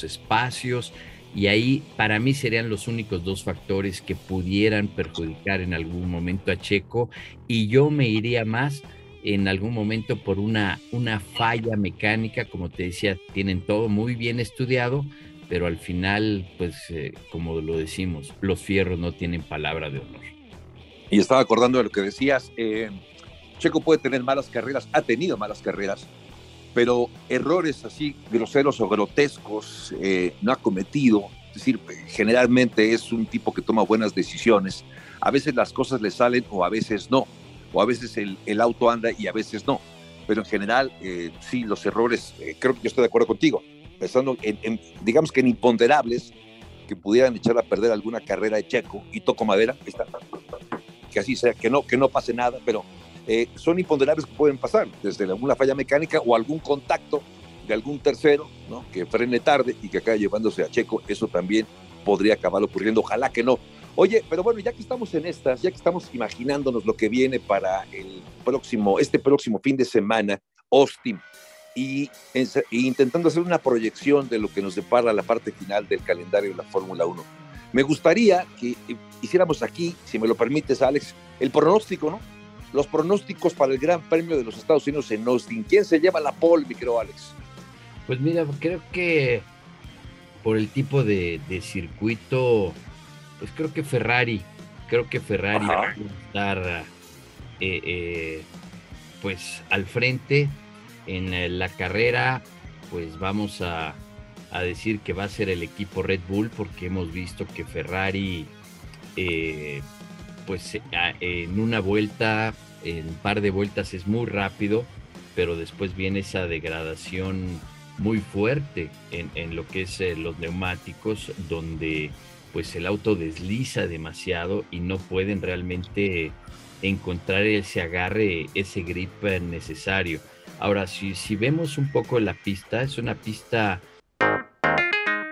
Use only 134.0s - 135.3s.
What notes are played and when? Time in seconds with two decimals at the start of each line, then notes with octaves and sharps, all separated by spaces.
134.21 G#1 G#2 D#3 C4
134.64 D#2 D#3 G#3 C4
134.78 F4
134.93 G#4
135.06 G#3 D#4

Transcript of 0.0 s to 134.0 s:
espacios y ahí para mí serían los únicos dos factores que pudieran perjudicar en algún momento a Checo y yo me iría más en algún momento por una, una falla mecánica, como te decía, tienen todo muy bien estudiado, pero al final, pues, eh, como lo decimos, los fierros no tienen palabra de honor. Y estaba acordando de lo que decías, eh, Checo puede tener malas carreras, ha tenido malas carreras, pero errores así groseros o grotescos eh, no ha cometido. Es decir, generalmente es un tipo que toma buenas decisiones. A veces las cosas le salen o a veces no. O a veces el, el auto anda y a veces no. Pero en general, sí, los errores, creo que yo estoy de acuerdo contigo pensando en, digamos que en imponderables que pudieran echar a perder alguna carrera de Checo y toco madera, está, que así sea, que no, que no pase nada, pero eh, son imponderables que pueden pasar, desde alguna falla mecánica o algún contacto de algún tercero, ¿no? Que frene tarde y que acabe llevándose a Checo, eso también podría acabar ocurriendo, ojalá que no. Oye, pero bueno, ya que estamos en estas, ya que estamos imaginándonos lo que viene para el próximo, este próximo fin de semana, Austin, y, intentando hacer una proyección de lo que nos depara la parte final del calendario de la Fórmula 1. Me gustaría que hiciéramos aquí, si me lo permites, Alex, el pronóstico, ¿no? los pronósticos para el Gran Premio de los Estados Unidos en Austin. ¿Quién se lleva la pole, mi querido Alex? Pues mira, creo que por el tipo de, circuito, pues creo que Ferrari, creo que Ferrari va a estar eh, eh, pues al frente en la carrera, pues vamos a, a, decir que va a ser el equipo Red Bull porque hemos visto que Ferrari eh, pues en una vuelta, en un par de vueltas es muy rápido, pero después viene esa degradación muy fuerte en, lo que es eh, los neumáticos, donde pues el auto desliza demasiado y no pueden realmente encontrar ese agarre, ese grip necesario. Ahora, si, si vemos un poco la pista, es una pista